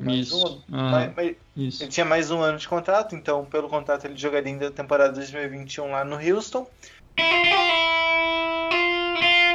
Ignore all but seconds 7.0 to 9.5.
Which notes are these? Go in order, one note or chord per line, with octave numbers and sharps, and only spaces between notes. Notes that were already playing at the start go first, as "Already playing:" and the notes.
E4
F4
F4
G4
F4
E4
F4
E4
F4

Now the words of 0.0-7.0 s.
Mais. Um, mais, mais, isso. Ele tinha mais um ano de contrato, então, pelo contrato, ele jogaria ainda a temporada 2021 lá no Houston.